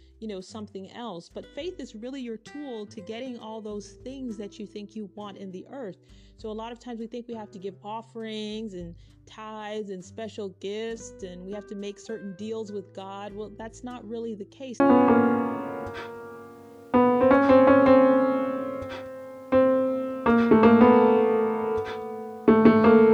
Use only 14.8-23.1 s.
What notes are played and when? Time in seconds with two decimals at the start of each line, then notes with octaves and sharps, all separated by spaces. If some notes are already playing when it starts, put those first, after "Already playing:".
Already playing: C#4 F4
14.89 B3
15.08 A#3
16.94 B3
17.21 C4
17.31 C#4
17.49 C4
17.67 C#4
17.86 C4
19.52 C4
20.26 A#3
20.51 A3
20.63 A#3
20.81 B3
22.48 A3
22.65 A3
22.84 A#3